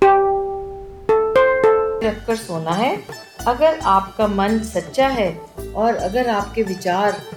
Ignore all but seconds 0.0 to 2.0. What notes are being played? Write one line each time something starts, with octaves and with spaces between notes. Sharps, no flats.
G4
A4
C5
A4